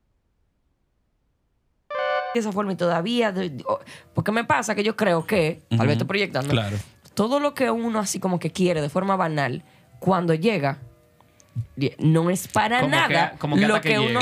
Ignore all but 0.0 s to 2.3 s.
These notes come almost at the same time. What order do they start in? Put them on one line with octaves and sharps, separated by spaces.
D5 C5 F#5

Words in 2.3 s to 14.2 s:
de esa forma y todavía... de- porque me pasa que yo creo que, tal vez estoy proyectando, Claro. todo lo que uno así como que quiere de forma banal, cuando llega, no es para Como que- nada como que lo que que uno.